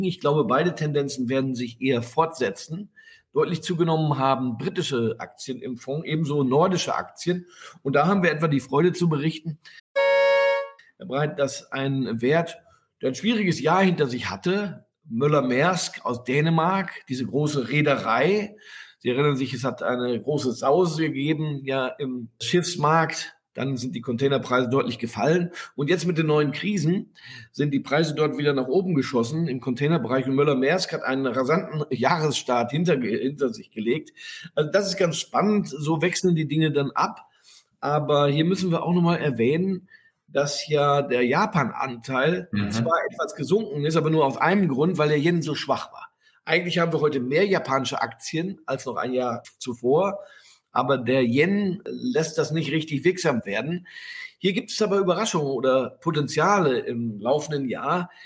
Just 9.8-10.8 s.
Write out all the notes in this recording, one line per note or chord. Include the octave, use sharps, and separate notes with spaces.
A#4 C#5